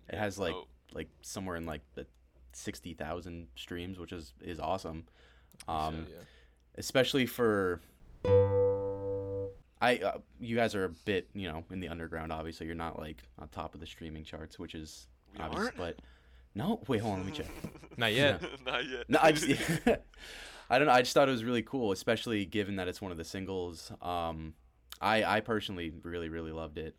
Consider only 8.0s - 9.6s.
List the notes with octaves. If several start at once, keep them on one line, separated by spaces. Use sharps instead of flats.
G2 B4